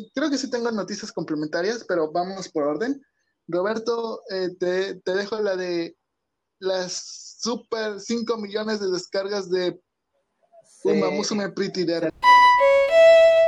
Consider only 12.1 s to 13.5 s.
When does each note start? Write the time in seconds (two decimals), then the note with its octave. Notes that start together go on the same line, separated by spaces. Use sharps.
12.24 B5
12.60 C#5
12.91 E5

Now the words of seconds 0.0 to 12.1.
creo que sí tengo noticias complementarias, pero vamos por orden. Roberto, eh, te, dejo la de las super 5 millones de descargas de Uma Musume Pretty Derby.